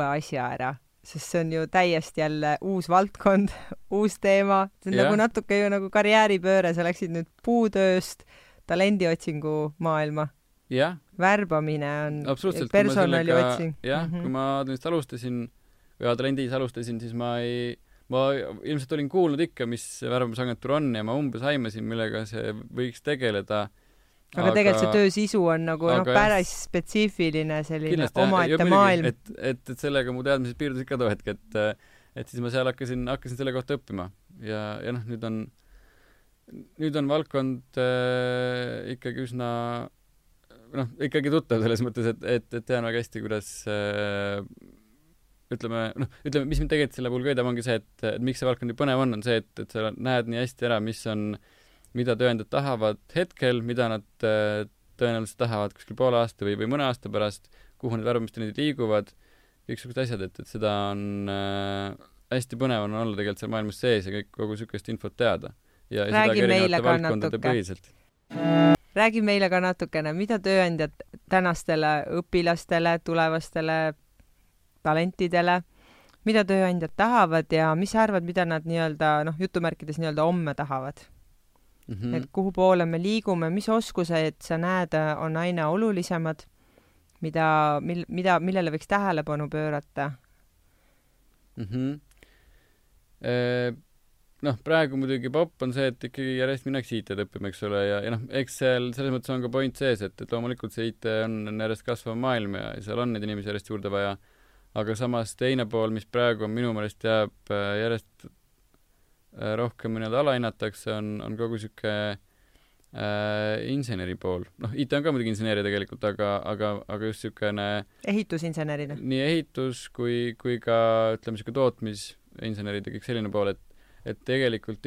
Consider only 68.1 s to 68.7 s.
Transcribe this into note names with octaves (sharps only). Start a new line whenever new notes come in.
D3 E3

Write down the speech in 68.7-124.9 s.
räägi meile ka natukene, mida tööandjad tänastele õpilastele, tulevastele talentidele, mida tööandjad tahavad ja mis sa arvad, mida nad nii-öelda noh, jutumärkides nii-öelda homme tahavad Mm mm., et -hmm. kuhu poole me liigume, mis oskused sa näed, on aina olulisemad, mida, mil-, mida, millele võiks tähelepanu pöörata? mm. -hmm. Noh, praegu muidugi popp on see, et ikkagi järjest minnakse IT-d õppima, eks ole, ja, ja noh, eks seal selles mõttes on ka point sees, et, et loomulikult see IT on, on järjest kasvav maailm ja, ja seal on neid inimesi järjest juurde vaja, aga samas teine pool, mis praegu minu meelest jääb äh, järjest äh, rohkem nii-öelda alahinnatakse, on, on kogu niisugune äh, inseneri pool. noh, IT on ka muidugi inseneeria tegelikult, aga, aga, aga just niisugune ehitusinsenerina? nii ehitus kui, kui ka ütleme, niisugune tootmisinsenerid ja kõik selline pool, et et tegelikult